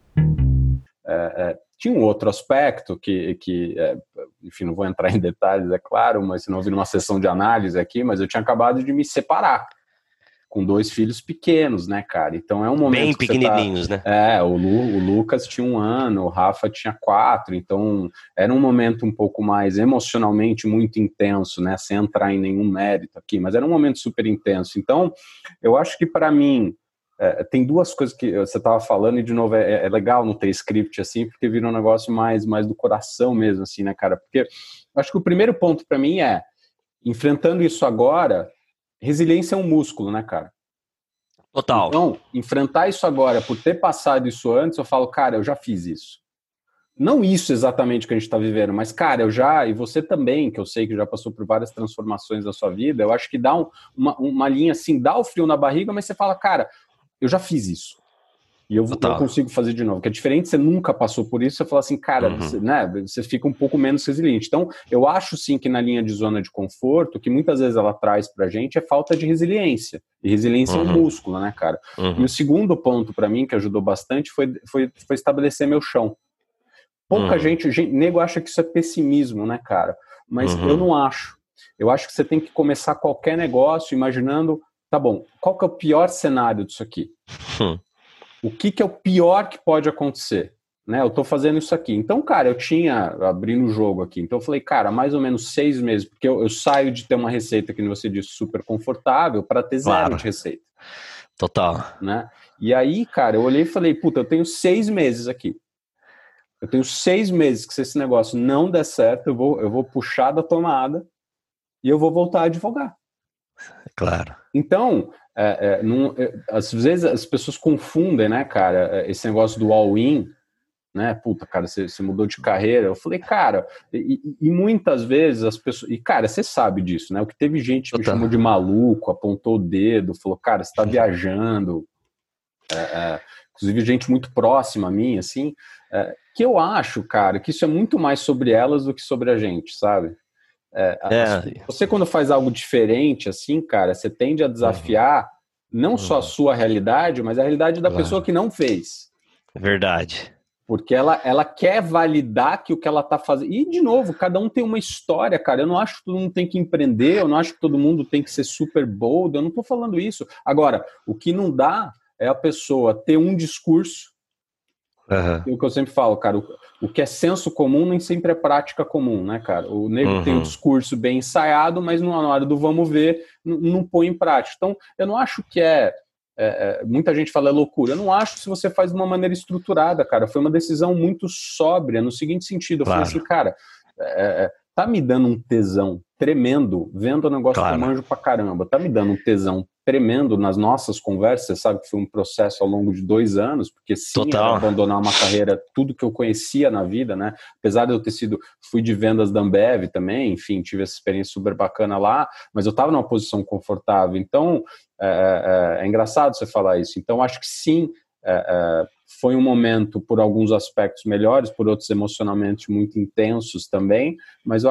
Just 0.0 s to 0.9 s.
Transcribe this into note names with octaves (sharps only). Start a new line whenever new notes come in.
D#1 D#3
C2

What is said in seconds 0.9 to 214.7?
É, é, tinha um outro aspecto que, que enfim, não vou entrar em detalhes, é claro, mas se não vir uma sessão de análise aqui, mas eu tinha acabado de me separar com dois filhos pequenos, né, cara? Então é um momento. Bem tá pequenininhos, tá... né? É, o, Lu, o, Lucas tinha um ano, o Rafa tinha quatro, então era um momento um pouco mais emocionalmente muito intenso, né? Sem entrar em nenhum mérito aqui, mas era um momento super intenso. Então, eu acho que para mim. É, tem duas coisas que você estava falando, e de novo, é, é, legal não ter script assim, porque vira um negócio mais, mais do coração mesmo, assim, né, cara? Porque acho que o primeiro ponto para mim é, enfrentando isso agora, resiliência é um músculo, né, cara? Total. Então, enfrentar isso agora, por ter passado isso antes, eu falo, cara, eu já fiz isso. Não isso exatamente que a gente está vivendo, mas, cara, eu já, e você também, que eu sei que já passou por várias transformações da sua vida, eu acho que dá um, uma, uma linha assim, dá o frio na barriga, mas você fala, cara, eu já fiz isso. E eu, eu, consigo fazer de novo. Que é diferente, você nunca passou por isso, você fala assim, cara, uhum. você, né, você fica um pouco menos resiliente. Então, eu acho sim que na linha de zona de conforto, que muitas vezes ela traz pra gente é falta de resiliência. E resiliência uhum. é um uhum. músculo, né, cara? Uhum. E o segundo ponto para mim, que ajudou bastante, foi, foi, foi estabelecer meu chão. Pouca uhum. gente, gente, nego acha que isso é pessimismo, né, cara? Mas eu uhum. não acho. Eu acho que você tem que começar qualquer negócio imaginando, tá bom, qual que é o pior cenário disso aqui? Hum o que, que é o pior que pode acontecer? Né, eu estou fazendo isso aqui. Então, cara, eu tinha abrindo o jogo aqui. Então, eu falei, cara, mais ou menos seis meses, porque eu, eu saio de ter uma receita que você disse super confortável para ter zero claro. de receita. Total. Né? E aí, cara, eu olhei e falei, puta, eu tenho seis meses aqui. Eu tenho seis meses que se esse negócio não der certo, eu vou, eu vou puxar da tomada e eu vou voltar a advogar. Claro. Então, é, é, não, é, às vezes as pessoas confundem, né, cara, é, esse negócio do all-in, né, puta, cara, você, você, mudou de carreira. Eu falei, cara, e, e, muitas vezes as pessoas, e cara, você sabe disso, né, o que teve gente que me chamou de maluco, apontou o dedo, falou, cara, você tá viajando, é, é, inclusive gente muito próxima a mim, assim, que eu acho, cara, que isso é muito mais sobre elas do que sobre a gente, sabe? É, é. Você, quando faz algo diferente, assim, cara, você tende a desafiar uhum. não só a uhum. sua realidade, mas a realidade da claro. pessoa que não fez. Verdade. Porque ela, ela quer validar que o que ela tá fazendo. E, de novo, cada um tem uma história, cara. Eu não acho que todo mundo tem que empreender, eu não acho que todo mundo tem que ser super bold, eu não tô falando isso. Agora, o que não dá é a pessoa ter um discurso Uhum. O que eu sempre falo, cara, o, o, que é senso comum nem sempre é prática comum, né, cara? O nego uhum. tem um discurso bem ensaiado, mas na hora do vamos ver, não põe em prática. Então, eu não acho que é, é, é, muita gente fala é loucura. Eu não acho se você faz de uma maneira estruturada, cara. Foi uma decisão muito sóbria, no seguinte sentido. Eu claro. falei assim, cara, é, é, tá me dando um tesão tremendo vendo o negócio claro. que eu manjo pra caramba. Tá me dando um tesão tremendo nas nossas conversas. Você sabe que foi um processo ao longo de dois anos, porque sim, Total. abandonar uma carreira, tudo que eu conhecia na vida, né? Apesar de eu ter sido, fui de vendas da Ambev também, enfim, tive essa experiência super bacana lá, mas eu estava numa posição confortável. Então, é, é, é, engraçado você falar isso. Então, acho que sim, é, é, foi um momento, por alguns aspectos melhores, por outros emocionalmente muito intensos também, mas eu